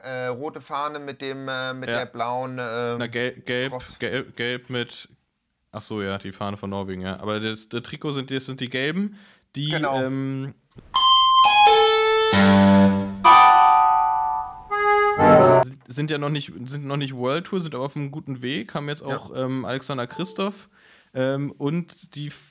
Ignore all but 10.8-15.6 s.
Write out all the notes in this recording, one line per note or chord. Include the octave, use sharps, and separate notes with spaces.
C6
G#5
A4
G2
F#5 G5 A5 B5 D6 D#6
G#4
G2 B2 D#3 G#3 A4
C3 F#3